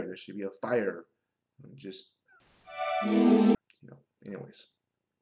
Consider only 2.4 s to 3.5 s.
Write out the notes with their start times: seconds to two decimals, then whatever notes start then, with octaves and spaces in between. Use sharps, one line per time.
2.63 D5 E5 F#5 D6
3.00 G#3 A#3 B3 E4 G4 A4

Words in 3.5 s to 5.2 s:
you know, anyways.